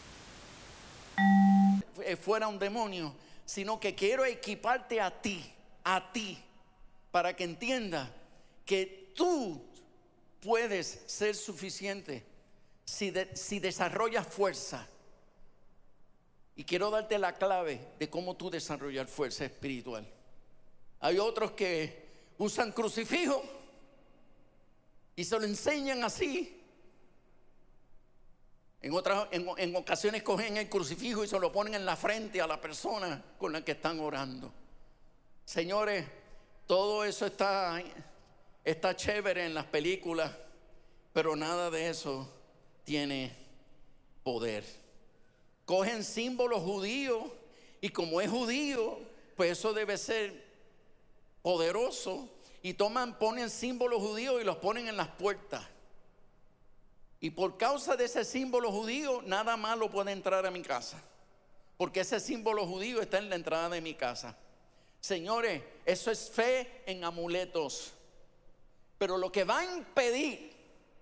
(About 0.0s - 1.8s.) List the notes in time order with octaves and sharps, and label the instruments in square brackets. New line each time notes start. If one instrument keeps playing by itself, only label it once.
[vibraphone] G3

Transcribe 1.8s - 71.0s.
eh, fuera un demonio, sino que quiero equiparte a ti, a ti, para que entienda que tú puedes ser suficiente si, si desarrollas fuerza. Y quiero darte la clave de cómo tú desarrollar fuerza espiritual. Hay otros que usan crucifijo y se lo enseñan así. En, otras, en, ocasiones cogen el crucifijo y se lo ponen en la frente a la persona con la que están orando. Señores, todo eso está, está chévere en las películas, pero nada de eso tiene poder. Cogen símbolos judíos y como es judío, pues eso debe ser poderoso y toman, ponen símbolos judíos y los ponen en las puertas. Y por causa de ese símbolo judío, nada malo puede entrar a mi casa. Porque ese símbolo judío está en la entrada de mi casa. Señores, eso es fe en amuletos. Pero lo que va a impedir